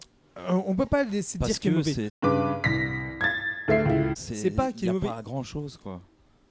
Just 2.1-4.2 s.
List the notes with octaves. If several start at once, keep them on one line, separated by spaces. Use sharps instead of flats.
G2 C#3 B4 D6
C2 A#6 B6
G#6 A6
D2 A3 E5 C7
C#2 E4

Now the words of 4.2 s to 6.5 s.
c'est. Pas qu'il il y est a mauvais. pas grand chose, quoi.